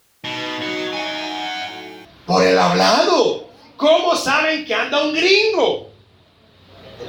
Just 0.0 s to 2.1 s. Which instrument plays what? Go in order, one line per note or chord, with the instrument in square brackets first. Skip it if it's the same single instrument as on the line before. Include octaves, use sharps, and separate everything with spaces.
[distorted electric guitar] B2 [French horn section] D#4
[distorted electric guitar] F#3 F#4
F#5 G#5
[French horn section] A2 F#3